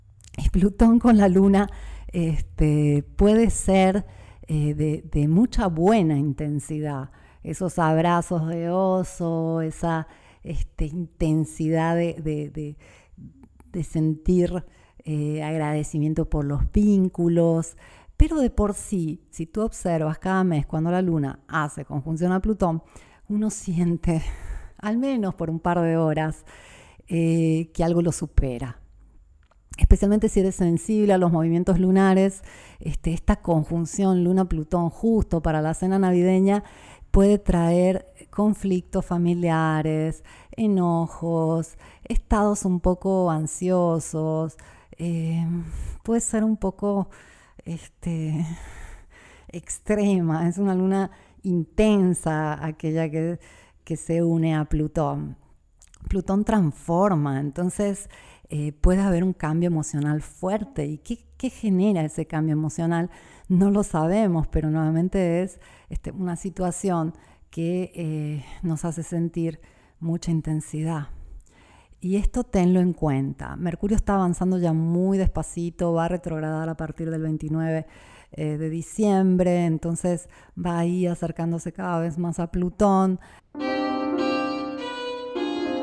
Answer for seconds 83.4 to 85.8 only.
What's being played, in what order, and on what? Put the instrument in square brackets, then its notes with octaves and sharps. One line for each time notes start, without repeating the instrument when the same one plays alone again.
[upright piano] D4
[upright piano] C4 [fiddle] G4
[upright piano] D#4
D4
C4
D4
F4
[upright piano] C4 D#4 [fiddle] G4
[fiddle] B4
[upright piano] D4 F4 [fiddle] G#4
[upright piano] F4
C4 D#4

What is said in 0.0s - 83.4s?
Y Plutón con la luna este, puede ser eh, de, de mucha buena intensidad esos abrazos de oso, esa este, intensidad de, sentir eh, agradecimiento por los vínculos. Pero de por sí, si tú observas cada mes cuando la luna hace conjunción a Plutón, uno siente, al menos por un par de horas, eh, que algo lo supera. Especialmente si eres sensible a los movimientos lunares, este, esta conjunción Luna-Plutón justo para la cena navideña puede traer conflictos familiares, enojos, estados un poco ansiosos, eh, puede ser un poco este, extrema, es una luna intensa aquella que, se une a Plutón. Plutón transforma, entonces eh, puede haber un cambio emocional fuerte. ¿Y qué, genera ese cambio emocional? no lo sabemos, pero nuevamente es este, una situación que eh, nos hace sentir mucha intensidad. Y esto tenlo en cuenta. Mercurio está avanzando ya muy despacito, va a retrogradar a partir del 29 eh, de diciembre, entonces va ahí acercándose cada vez más a Plutón.